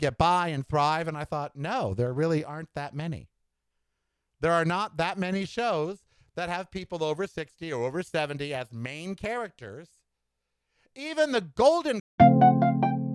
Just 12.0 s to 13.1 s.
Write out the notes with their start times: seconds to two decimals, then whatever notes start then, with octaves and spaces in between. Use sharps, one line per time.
12.20 C#3 F3 A3 C4 F5
12.41 F#5
12.62 F5
12.83 G5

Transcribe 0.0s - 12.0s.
get by and thrive? And I thought, no, there really aren't that many. There are not that many shows that have people over 60 or over 70 as main characters. Even the Golden